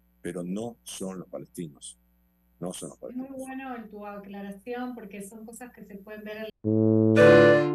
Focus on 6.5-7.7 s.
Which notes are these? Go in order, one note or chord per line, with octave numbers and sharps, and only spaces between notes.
A2
D3 F4 B4 D5